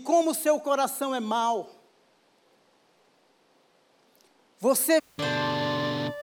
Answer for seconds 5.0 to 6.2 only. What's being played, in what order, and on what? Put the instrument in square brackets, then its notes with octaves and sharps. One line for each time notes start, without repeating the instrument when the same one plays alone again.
[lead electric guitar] B2 D3 [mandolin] D4 C5 [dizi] D5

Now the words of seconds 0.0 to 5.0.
como seu coração é mau. Você